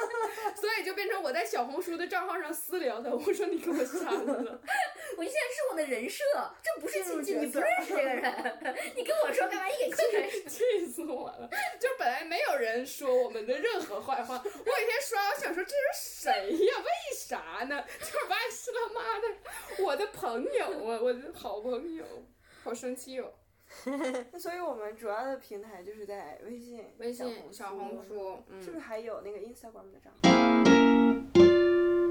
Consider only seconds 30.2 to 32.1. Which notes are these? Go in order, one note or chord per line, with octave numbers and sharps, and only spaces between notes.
A#3 C4 E4 G#4 F5
A#3 C#4 A#4 E5
F4 D5